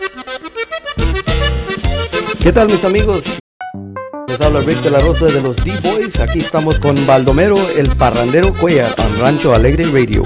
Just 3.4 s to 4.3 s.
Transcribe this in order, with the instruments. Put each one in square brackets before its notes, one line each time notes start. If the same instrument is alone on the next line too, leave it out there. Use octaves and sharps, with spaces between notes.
[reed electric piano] F#5
G2
C5
D4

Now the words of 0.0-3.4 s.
¿Qué tal, mis amigos?